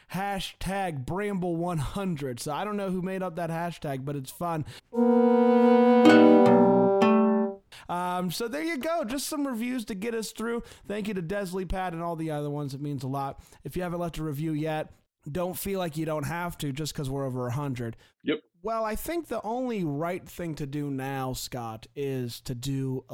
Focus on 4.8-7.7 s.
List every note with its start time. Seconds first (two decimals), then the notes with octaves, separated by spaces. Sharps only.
4.95 A#3 B3 A#4
6.05 G3 D#4 F#5
6.46 B1
7.02 A3